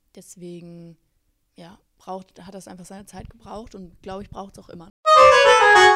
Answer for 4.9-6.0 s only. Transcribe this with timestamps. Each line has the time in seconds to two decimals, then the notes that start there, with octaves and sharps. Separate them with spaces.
5.07 D#5
5.16 C5 D5
5.31 B4 C#5
5.45 A4 B4
5.60 G#4 A#4
5.75 F#4 G#4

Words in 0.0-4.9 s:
deswegen, ja, braucht, hat das einfach seine Zeit gebraucht und glaube ich, braucht es auch immer